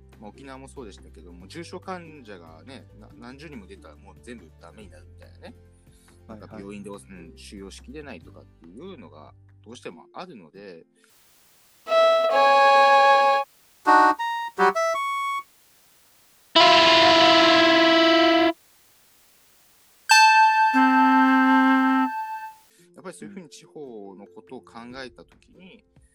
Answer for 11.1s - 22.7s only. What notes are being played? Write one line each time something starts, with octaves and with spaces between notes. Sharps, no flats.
E5
C#5 G#5
D4 D#4 F#4
A#5
F#3 G3 F#4 G4
E5
C#6
E4 F4
A5 G6
C4